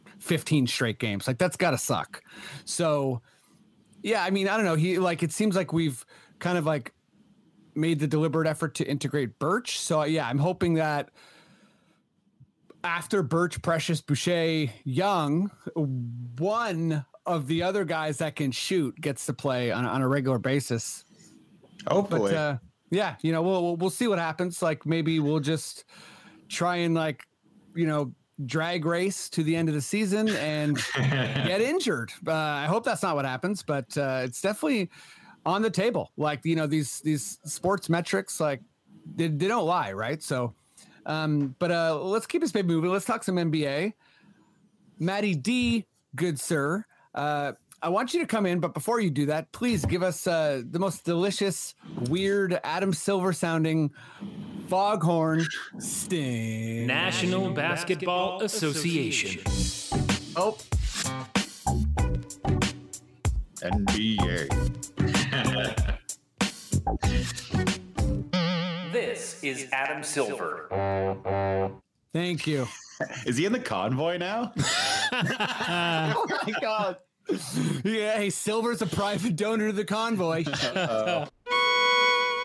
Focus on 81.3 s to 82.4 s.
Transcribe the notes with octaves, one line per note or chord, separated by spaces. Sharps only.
B4 C#6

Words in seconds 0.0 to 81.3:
15 straight games. Like that's got to suck. So yeah, I mean, I don't know. He like it seems like we've kind of like made the deliberate effort to integrate Birch. So yeah, I'm hoping that after Birch, Precious, Boucher, Young, one of the other guys that can shoot gets to play on, on a regular basis. Hopefully, but, uh, yeah, you know, we'll we'll see what happens. Like maybe we'll just try and like, you know, drag race to the end of the season and get injured. Uh, I hope that's not what happens, but uh, it's definitely on the table. Like you know these these sports metrics, like they, they don't lie, right? So, um, but uh, let's keep this baby moving. Let's talk some NBA. Maddie D, good sir. Uh, I want you to come in, but before you do that, please give us uh, the most delicious, weird Adam Silver sounding foghorn sting. National, National Basketball, Basketball Association. Association. Oh. NBA. This is Adam Silver. Thank you. Is he in the convoy now? oh my god. Yeah, hey, Silver's a private donor to the convoy.